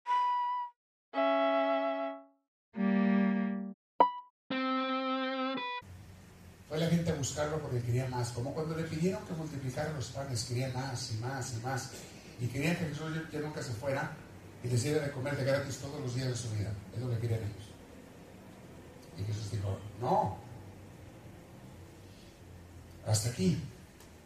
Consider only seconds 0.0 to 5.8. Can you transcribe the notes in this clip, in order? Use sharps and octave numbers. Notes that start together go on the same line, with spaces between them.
B5
C#4 E5
G3 A#3
B5
C4
B4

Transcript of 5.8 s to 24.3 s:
Fue la gente a buscarlo porque quería más. Como cuando le pidieron que multiplicara los panes, quería más y más y más. Y querían que Jesús ya nunca se fuera y les diera de comer de gratis todos los días de su vida. Es lo que querían ellos. Y Jesús dijo, no, hasta aquí.